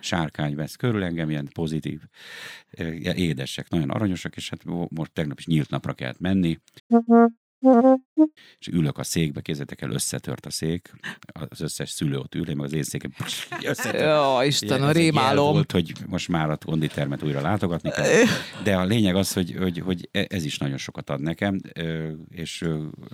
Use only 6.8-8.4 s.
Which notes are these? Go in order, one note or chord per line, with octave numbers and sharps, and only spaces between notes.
A#3
A#3
C4
A#3
C4
D#4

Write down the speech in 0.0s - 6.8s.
Sárkány vesz körül engem, ilyen pozitív, ö, édesek, nagyon aranyosak, és hát most tegnap is nyílt napra kellett menni,